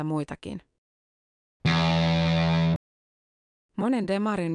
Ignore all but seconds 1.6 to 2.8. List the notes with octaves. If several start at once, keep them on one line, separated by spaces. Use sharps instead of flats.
E2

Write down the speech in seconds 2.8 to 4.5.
Monen demarin